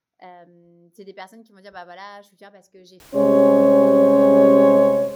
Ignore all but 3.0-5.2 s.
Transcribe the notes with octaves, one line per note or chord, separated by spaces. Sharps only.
C3 G3 G#3 C#4 C5 C#5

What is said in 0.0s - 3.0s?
euh, c'est des personnes qui vont dire, bah voilà, je suis fière parce que j'ai